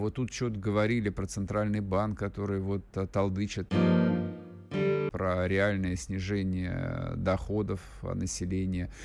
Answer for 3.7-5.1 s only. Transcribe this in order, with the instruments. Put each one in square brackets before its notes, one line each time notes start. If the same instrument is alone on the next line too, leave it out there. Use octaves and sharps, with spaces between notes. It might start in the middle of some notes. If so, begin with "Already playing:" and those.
[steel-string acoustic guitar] G2 F3 A#3 D#4
D3 G3 D4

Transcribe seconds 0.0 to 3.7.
вот тут что-то говорили про центральный банк, который вот э, толдычит